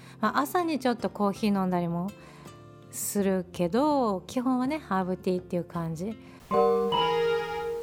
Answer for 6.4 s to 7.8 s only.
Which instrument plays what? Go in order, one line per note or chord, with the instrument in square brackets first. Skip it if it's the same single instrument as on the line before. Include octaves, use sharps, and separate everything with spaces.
[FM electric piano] G3 D5 F#5 [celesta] A#4 C6
[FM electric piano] E3 [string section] G#4 A#4 [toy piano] A#5 B5 [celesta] F#7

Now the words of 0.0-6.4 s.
まあ、朝にちょっとコーヒー飲んだりもするけど基本はねハーブティーっていう感じ。